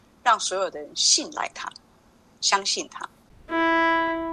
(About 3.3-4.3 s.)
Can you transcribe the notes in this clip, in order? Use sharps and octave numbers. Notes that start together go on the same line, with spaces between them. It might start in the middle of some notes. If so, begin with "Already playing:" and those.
E4